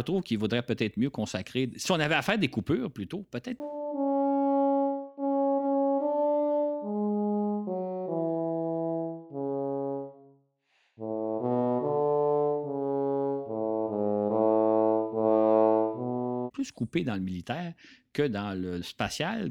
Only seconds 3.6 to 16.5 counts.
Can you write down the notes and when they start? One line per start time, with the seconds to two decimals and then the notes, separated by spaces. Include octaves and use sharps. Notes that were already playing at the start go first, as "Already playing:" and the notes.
Already playing: D4
3.94 C#4
5.18 C#4
5.60 C#4
6.01 D4
6.84 G#3
7.67 F#3
8.08 E3
9.33 C#3
10.99 A2
11.41 B2
11.82 D3
12.65 C#3
13.48 A2
13.89 G#2
14.30 A2
15.13 A2
15.96 B2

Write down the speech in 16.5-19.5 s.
plus couper dans le militaire que dans le spatial,